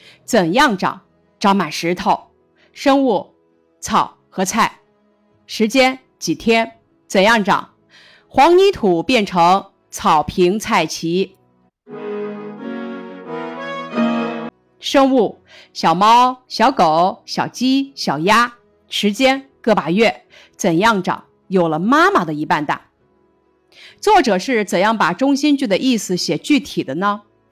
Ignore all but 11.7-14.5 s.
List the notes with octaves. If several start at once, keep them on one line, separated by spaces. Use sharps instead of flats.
D#3 G#3 B3 G#4
F#3 A#3 C#4 A#4
E3 B3 A#4
C#5
E3 A#3 C#4 D#5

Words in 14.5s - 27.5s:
生物小猫、小狗、小鸡、小鸭，时间个把月，怎样长？有了妈妈的一半大。作者是怎样把中心句的意思写具体的呢？